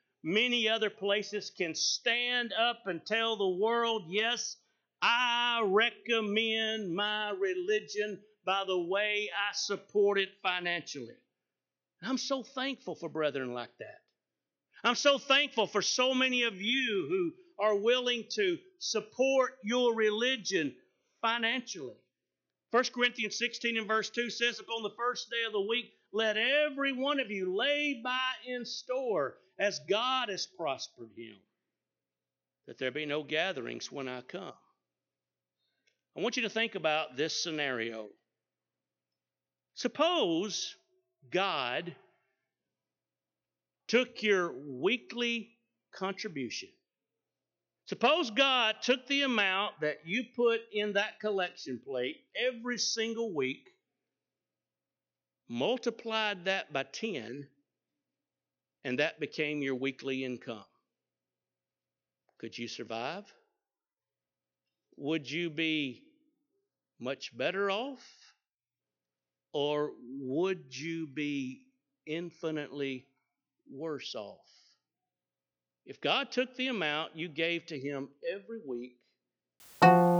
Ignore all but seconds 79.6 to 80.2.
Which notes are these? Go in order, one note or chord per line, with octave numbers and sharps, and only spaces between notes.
F3 F#4